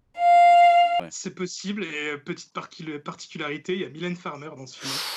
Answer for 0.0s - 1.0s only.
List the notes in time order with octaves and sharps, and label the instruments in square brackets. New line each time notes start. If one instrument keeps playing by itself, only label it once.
[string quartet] F5